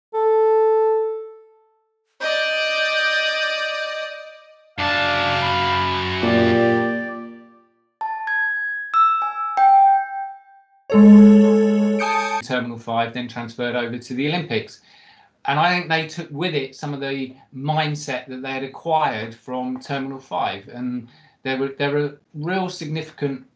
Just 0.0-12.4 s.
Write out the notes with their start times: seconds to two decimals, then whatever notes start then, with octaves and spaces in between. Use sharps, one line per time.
0.14 A4
2.21 D5 D#5 G6
4.78 F#2 D4 F5 A5
5.42 B5
6.23 A#2 G4 D5
8.01 A5
8.27 G#6
8.94 E6
9.22 G#5
9.57 G5
10.90 G#3 A4 C#5
11.99 G#5 A5 D#6 G6 C#7 D7